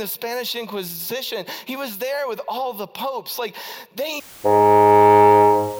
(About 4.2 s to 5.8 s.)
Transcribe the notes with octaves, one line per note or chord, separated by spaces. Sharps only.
G#2